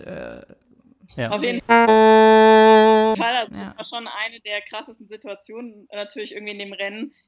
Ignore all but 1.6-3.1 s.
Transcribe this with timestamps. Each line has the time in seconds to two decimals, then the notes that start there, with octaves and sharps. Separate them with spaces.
1.70 A#3
1.87 A3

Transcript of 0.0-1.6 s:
Äh, ja. Auf jeden.